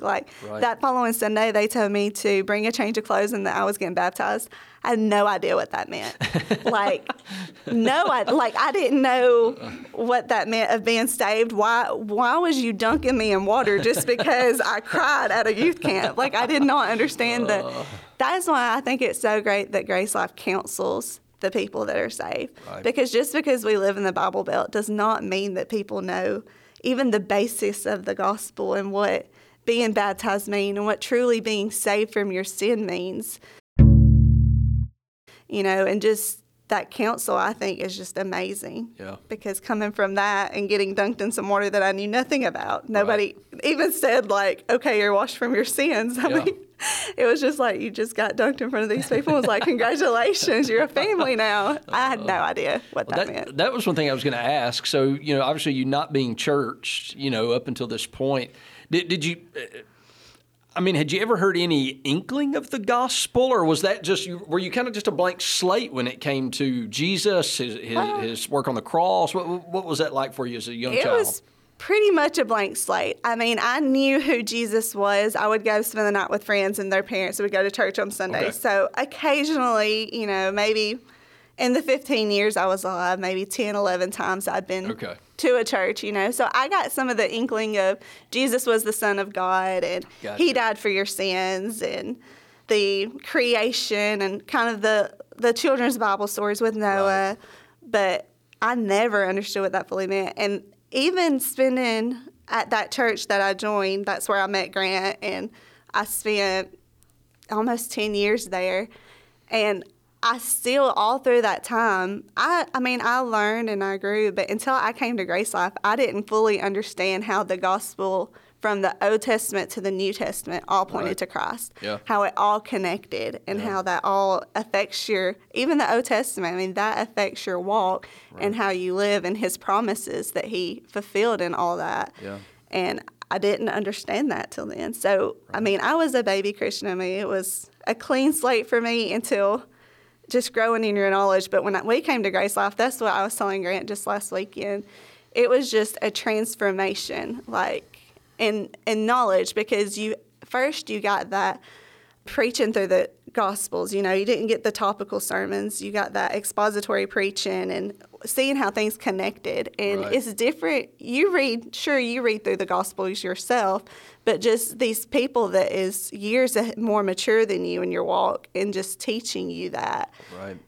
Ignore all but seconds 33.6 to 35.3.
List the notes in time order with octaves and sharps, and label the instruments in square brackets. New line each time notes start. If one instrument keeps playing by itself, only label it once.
[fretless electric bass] C#2 A2